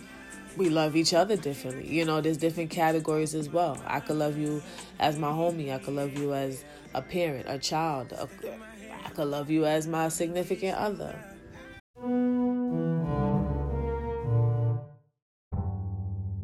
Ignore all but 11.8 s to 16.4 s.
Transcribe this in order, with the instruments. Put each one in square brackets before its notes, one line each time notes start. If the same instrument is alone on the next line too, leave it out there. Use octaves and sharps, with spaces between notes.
[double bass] B3
E3
C2 D3
C#2 D3
A#3
A#2 D3
[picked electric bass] E2 G2 D3 F#3